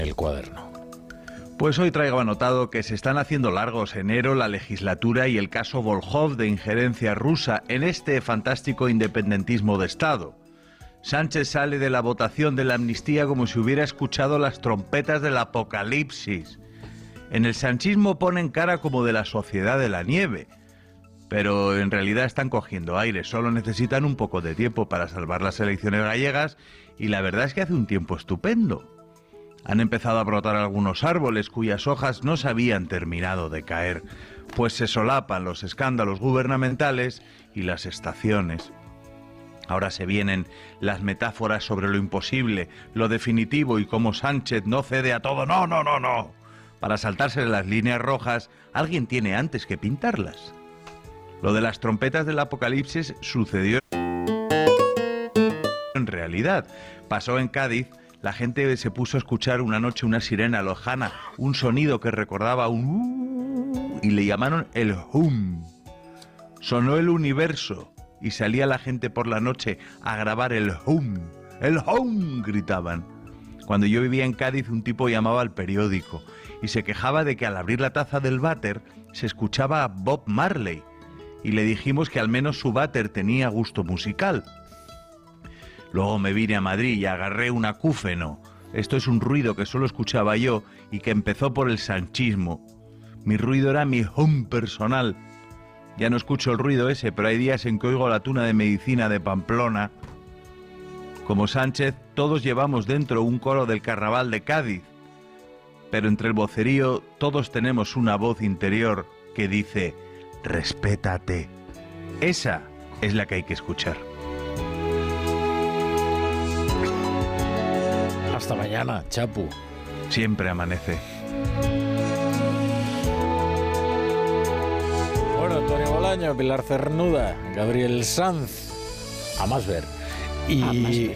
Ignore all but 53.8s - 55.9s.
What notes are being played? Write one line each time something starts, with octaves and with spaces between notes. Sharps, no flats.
F2
A3
D#3
B4
C#5
A#3
A3
D#3
D5